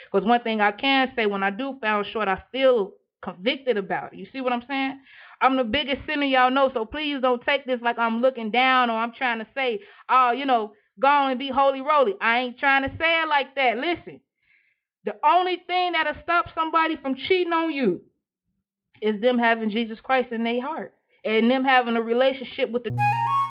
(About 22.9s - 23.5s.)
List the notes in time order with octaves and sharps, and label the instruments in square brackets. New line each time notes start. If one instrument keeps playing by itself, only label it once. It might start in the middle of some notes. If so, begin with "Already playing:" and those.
Already playing: [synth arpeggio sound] B2
[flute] G#5
A#5
C#6